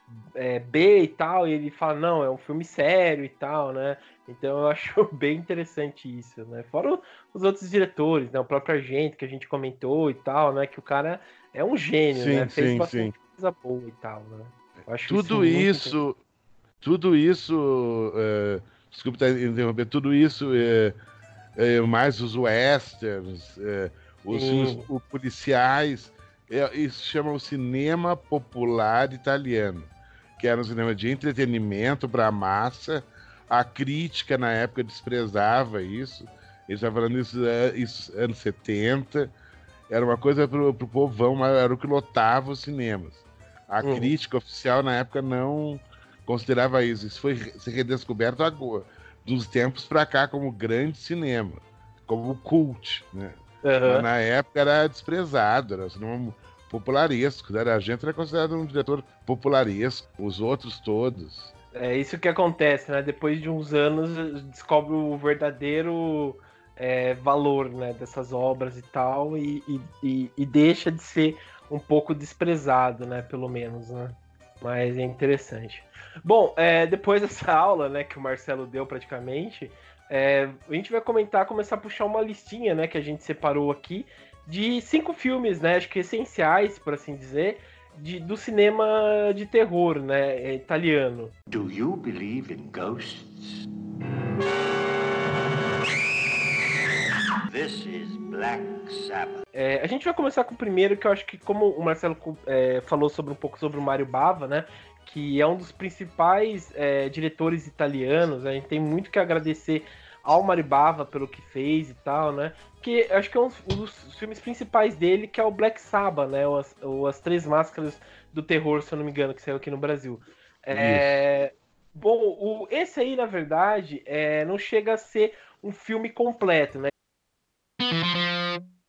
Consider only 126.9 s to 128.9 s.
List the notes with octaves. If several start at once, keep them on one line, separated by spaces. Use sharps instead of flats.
B3
E3
F3
F3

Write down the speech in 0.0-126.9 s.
é, B e tal, e ele fala, não, é um filme sério e tal, né? Então eu acho bem interessante isso, né? Fora os outros diretores, né? O próprio Argento que a gente comentou e tal, né? Que o cara é um gênio, sim, né? Fez sim, bastante sim. coisa boa e tal, né? tudo isso, tudo isso, é, desculpa interromper, tudo isso, é, é, mais os westerns, é, os filmes policiais, é, isso chama o cinema popular italiano, que era um cinema de entretenimento para a massa. A crítica na época desprezava isso. Ele está falando isso, é, isso anos 70. Era uma coisa para o povão, era o que lotava os cinemas. A uhum. crítica oficial na época não considerava isso. Isso foi se redescoberto agora, dos tempos para cá como grande cinema, como cult, né? Uhum. na época era desprezado, era um cinema popularesco. Né? A gente era considerado um diretor popularesco, os outros todos. É isso que acontece, né? Depois de uns anos descobre o verdadeiro é, valor né, dessas obras e tal, e, e, e, deixa de ser um pouco desprezado, né? Pelo menos, né? Mas é interessante. Bom, é, depois dessa aula, né, que o Marcelo deu praticamente, é, a gente vai comentar, começar a puxar uma listinha, né, que a gente separou aqui de cinco filmes, né, acho que essenciais, por assim dizer, de, do cinema de terror, né, é, italiano. Do you believe in ghosts? This is Black Sabbath. É, a gente vai começar com o primeiro, que eu acho que, como o Marcelo é, falou sobre um pouco sobre o Mário Bava, né? Que é um dos principais é, diretores italianos. A gente tem muito que agradecer ao Mário Bava pelo que fez e tal, né? Que acho que é um, um, dos filmes principais dele, que é o Black Sabbath, né? Ou as, ou as Três Máscaras do Terror, se eu não me engano, que saiu aqui no Brasil. É, bom, o, esse aí, na verdade, é, não chega a ser um filme completo, né?